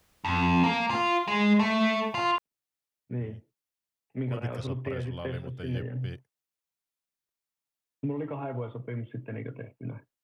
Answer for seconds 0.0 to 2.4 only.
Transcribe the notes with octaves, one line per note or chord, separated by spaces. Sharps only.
F2
A#3
F4
G#3
A3
F4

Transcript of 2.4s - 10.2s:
niin. Ollut tie sitten oli, mutta jyppi, mulla oli kahden vuoden sopimus sitten niin tehtynä.